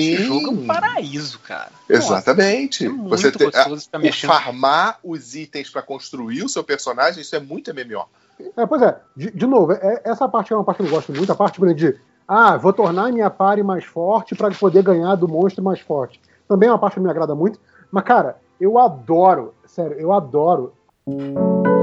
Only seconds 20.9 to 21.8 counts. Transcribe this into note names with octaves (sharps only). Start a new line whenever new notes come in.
C#3
F#3 A3
C#3 A4 B4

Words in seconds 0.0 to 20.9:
esse jogo é um paraíso, cara. Nossa, Exatamente. é muito você tem, gostoso ficar o mexendo. farmar os itens pra construir o seu personagem, isso é muito MMO. É, pois é, de, de novo, é- essa parte é uma parte que eu gosto muito, a parte de ah, vou tornar minha party mais forte para poder ganhar do monstro mais forte. Também é uma parte que me agrada muito, mas cara, eu adoro, sério, eu adoro